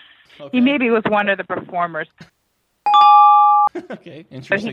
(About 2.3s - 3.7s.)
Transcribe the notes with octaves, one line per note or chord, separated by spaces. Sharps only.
G#5
D6
G#5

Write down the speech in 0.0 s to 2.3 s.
He maybe was one of the performers,